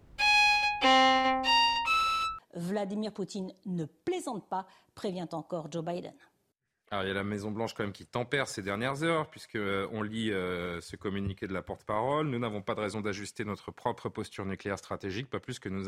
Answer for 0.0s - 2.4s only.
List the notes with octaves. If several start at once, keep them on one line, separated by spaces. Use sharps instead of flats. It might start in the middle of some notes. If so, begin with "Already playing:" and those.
G#5
C4
A#5
E6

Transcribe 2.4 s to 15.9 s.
Vladimir Poutine ne plaisante pas, prévient encore Joe Biden. Alors, il y a la Maison-Blanche quand même qui tempère ces dernières heures, puisqu'on euh, lit euh, ce communiqué de la porte-parole. Nous n'avons pas de raison d'ajuster notre propre posture nucléaire stratégique, pas plus que nous